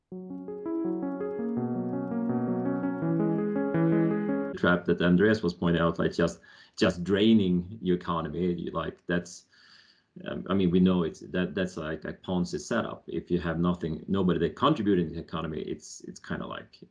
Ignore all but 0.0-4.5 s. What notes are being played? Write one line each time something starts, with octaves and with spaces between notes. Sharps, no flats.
F#3
C#4
G#4
E4
F#3
C#4
G#4
A#3
B2
F#3
C#4
A#3
B2
F#3
C#4
C#4
E3
G#3
G#4
C#4
E3
G#3
G#4
C#4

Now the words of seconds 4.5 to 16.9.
trap that Andreas was pointing out, like just just draining your economy. Like that's, um, I mean, we know it's that that's like a Ponzi setup. If you have nothing, nobody that contributing to the economy, it's it's kind of like